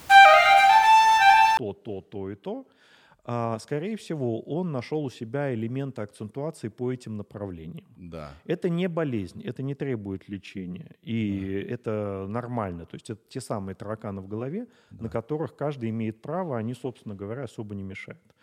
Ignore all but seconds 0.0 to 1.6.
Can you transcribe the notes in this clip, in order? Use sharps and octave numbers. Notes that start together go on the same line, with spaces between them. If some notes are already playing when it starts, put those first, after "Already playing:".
G5
D#5
F5
G5
G5
A5
A5
G5
A5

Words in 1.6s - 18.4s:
то, то, то и то, скорее всего, он нашел у себя элементы акцентуации по этим направлениям. Да. Это не болезнь, это не требует лечения, и да. это нормально. То есть это те самые тараканы в голове, да. на которых каждый имеет право, они, собственно говоря, особо не мешают.